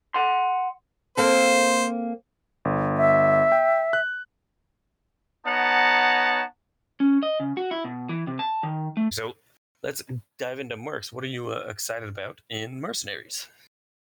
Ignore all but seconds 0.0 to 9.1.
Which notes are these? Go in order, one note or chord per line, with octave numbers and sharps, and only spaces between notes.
F#5 C6
A#3 C4 A4 C5
G1
E5
G5
F#6
B3 D#4 C#5 F#5 A5 A#5
C#4
D#5
C#3
F#4
E4
B2
E3
C3
A5
D#3
A3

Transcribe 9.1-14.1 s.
So let's dive into Mercs. What are you uh, excited about in Mercenaries?